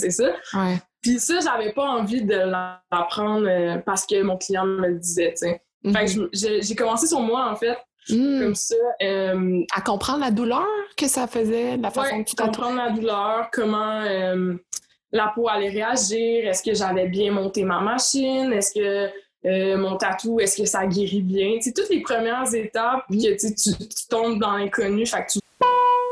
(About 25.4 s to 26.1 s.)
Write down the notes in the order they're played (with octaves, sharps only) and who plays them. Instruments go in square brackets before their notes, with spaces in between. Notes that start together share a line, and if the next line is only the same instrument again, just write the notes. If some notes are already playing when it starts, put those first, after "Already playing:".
[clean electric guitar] B4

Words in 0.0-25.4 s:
c'est ça ouais. puis ça j'avais pas envie de l'apprendre euh, parce que mon client me le disait mm-hmm. j'ai commencé sur moi en fait mm. comme ça. Euh, à comprendre la douleur que ça faisait, la façon ouais, comprendre la douleur, comment euh, la peau allait réagir, est-ce que j'avais bien monté ma machine, est-ce que euh, mon tatou, est-ce que ça guérit bien? Tu toutes les premières étapes, puis que tu, tu, tombes dans l'inconnu, fait que tu